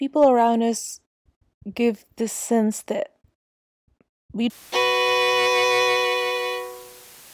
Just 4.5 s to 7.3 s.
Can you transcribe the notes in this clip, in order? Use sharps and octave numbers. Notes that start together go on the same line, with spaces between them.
F#4 B4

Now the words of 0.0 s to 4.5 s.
people around us give this sense that we